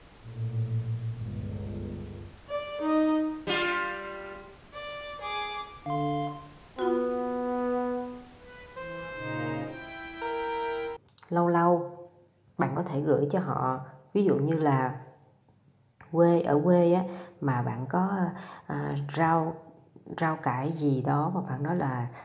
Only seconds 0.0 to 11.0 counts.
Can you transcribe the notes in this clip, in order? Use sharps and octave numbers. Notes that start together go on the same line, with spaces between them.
A#1 A2
G1 C#2
D5
D#4 D#5
G3 F4
D5
G#4 D6
D3 F5 C6
B3 F4 F#4
B4
E3 C5
A#2 C#3 D#4
E4 G5
A#4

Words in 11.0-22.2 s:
lâu lâu bạn có thể gửi cho họ. Ví dụ như là quê ở quê á mà bạn có à, rau rau cải gì đó mà bạn nói là